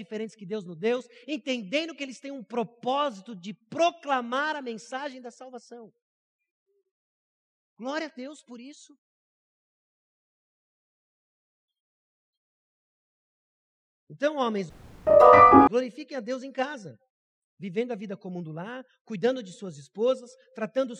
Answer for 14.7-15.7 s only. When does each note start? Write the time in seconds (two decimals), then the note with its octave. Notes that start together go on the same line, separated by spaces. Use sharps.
15.07 D5 D#5
15.20 A#3 B3
15.33 D6 B6
15.51 C#4 G4 G#5